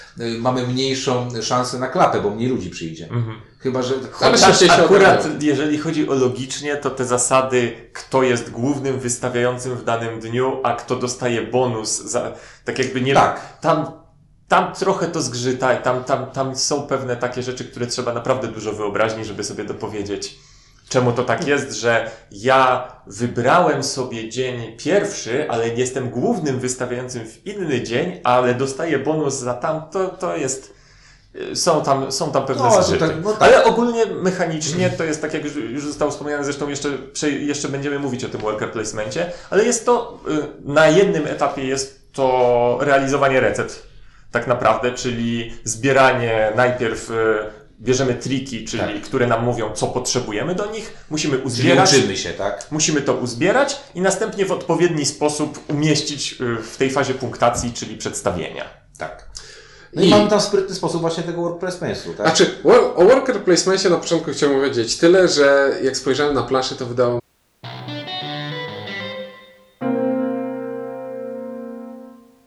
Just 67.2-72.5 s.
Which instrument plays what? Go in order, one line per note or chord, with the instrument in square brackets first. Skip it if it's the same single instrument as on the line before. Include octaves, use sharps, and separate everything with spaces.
[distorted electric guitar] B1
D4
F#4
D3
B4
G#2
G3
C5
[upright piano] C3 A#3 C4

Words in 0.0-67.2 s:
y, mamy mniejszą szansę na klapę, bo mniej ludzi przyjdzie. Mhm. Chyba, że... Ale Chociaż szybciej się akurat, ogarniają. jeżeli chodzi o logicznie, to te zasady, kto jest głównym wystawiającym w danym dniu, a kto dostaje bonus, za, tak jakby nie... Tak. Tam, tam trochę to zgrzyta i tam, tam, tam są pewne takie rzeczy, które trzeba naprawdę dużo wyobraźni, żeby sobie dopowiedzieć. Czemu to tak jest, że ja wybrałem sobie dzień pierwszy, ale jestem głównym wystawiającym w inny dzień, ale dostaję bonus za tam, to, jest... Są tam, są tam pewne No, zgrzyty. tak- no tak. Ale ogólnie mechanicznie to jest tak, jak już, zostało wspomniane, zresztą jeszcze, jeszcze będziemy mówić o tym worker placemencie, ale jest to, y, na jednym etapie jest to realizowanie recept, tak naprawdę, czyli zbieranie najpierw, y, bierzemy triki, czyli Tak. które nam mówią, co potrzebujemy do nich, musimy Czyli uzbierać, uczymy się, tak? musimy to uzbierać i następnie w odpowiedni sposób umieścić y, w tej fazie punktacji, czyli przedstawienia. Tak. No i, I- mamy tam sprytny sposób właśnie tego work placementu, tak? Znaczy, o worker placementie na początku chciałem powiedzieć tyle, że jak spojrzałem na planszę, to wydało